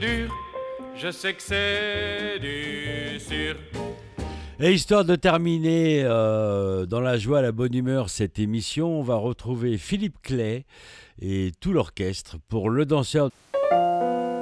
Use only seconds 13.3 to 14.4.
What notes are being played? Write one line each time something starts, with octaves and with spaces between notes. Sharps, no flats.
C#5
D5
F3 F5
B3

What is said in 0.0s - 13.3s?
durs, je sais que c'est du. Et histoire de terminer euh, dans la joie, la bonne humeur cette émission, on va retrouver Philippe Clay et tout l'orchestre pour Le danseur